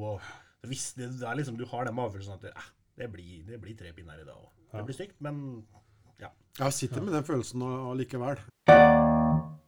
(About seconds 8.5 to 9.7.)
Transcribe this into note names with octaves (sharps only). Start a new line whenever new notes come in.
D#2 D5 F#5